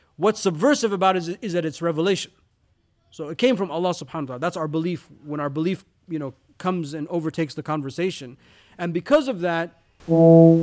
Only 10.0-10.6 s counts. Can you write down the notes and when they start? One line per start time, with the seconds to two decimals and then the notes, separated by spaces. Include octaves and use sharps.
10.10 E3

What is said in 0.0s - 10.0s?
what's subversive about it is, is that it's revelation. So it came from Allah subhanahu wa ta'ala. That's our belief when our belief, you know, comes and overtakes the conversation. And because of that,